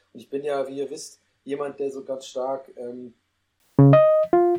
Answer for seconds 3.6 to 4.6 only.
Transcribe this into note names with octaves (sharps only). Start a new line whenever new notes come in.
C#3
D#5
F4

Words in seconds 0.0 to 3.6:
Und ich bin ja, wie ihr wisst, jemand, der so ganz stark, ähm,